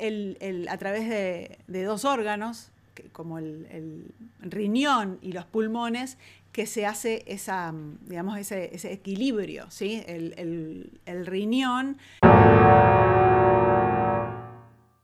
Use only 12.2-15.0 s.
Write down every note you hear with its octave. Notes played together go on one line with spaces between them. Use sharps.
G#1 E2 A#2 F#3 A4